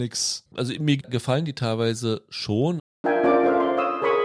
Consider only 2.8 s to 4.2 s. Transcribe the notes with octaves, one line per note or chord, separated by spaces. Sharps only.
D4 F4 A#4 E5 G5 G#5
C#4 D4 F4 A#4 D5 D6
D4 F4 A4 C5 E5 F5
C6
C#5 F5 C6 D#6 E6
G#4 A#4 C#5 B5 C#6 D#6